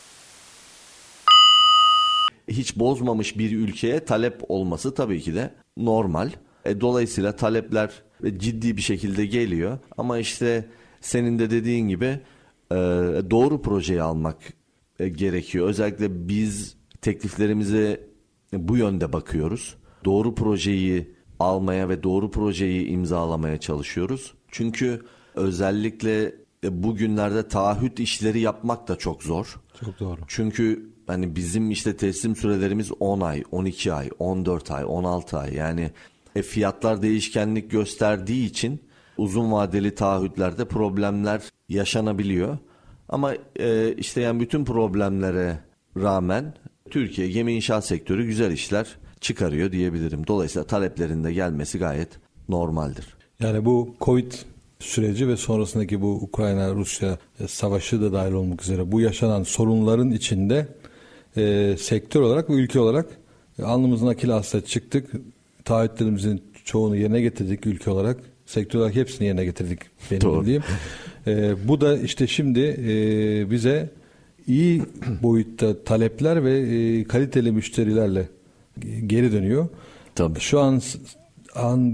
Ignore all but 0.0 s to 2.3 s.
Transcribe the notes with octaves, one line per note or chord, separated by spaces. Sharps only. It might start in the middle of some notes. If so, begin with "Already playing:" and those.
D#6 F#7